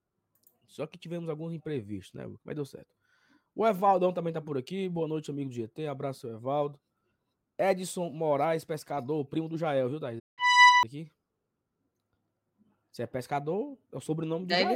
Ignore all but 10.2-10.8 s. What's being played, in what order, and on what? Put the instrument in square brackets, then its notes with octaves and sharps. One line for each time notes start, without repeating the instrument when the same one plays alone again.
[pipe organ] B5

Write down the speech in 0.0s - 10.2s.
Só que tivemos alguns imprevistos, né? Mas deu certo. O Evaldão também tá por aqui. Boa noite, amigo do GT. Abraço, Evaldo. Edson Moraes, pescador, primo do Jael, viu, Thaís?